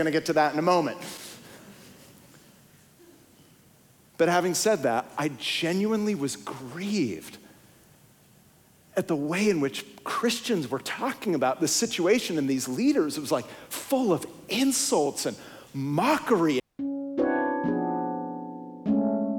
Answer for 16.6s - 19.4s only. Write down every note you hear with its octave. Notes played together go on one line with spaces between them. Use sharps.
C#4
C4 D4 E4 F#4 B4 C#5
F3 B3 D4 G#4
G#3 A3 C#4